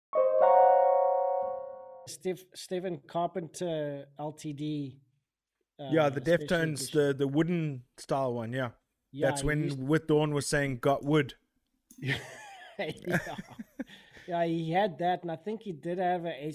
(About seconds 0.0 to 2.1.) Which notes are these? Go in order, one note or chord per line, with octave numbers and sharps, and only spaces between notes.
C5 D#5 C#6
C5 C#5 F5 F#5 A#5 C#6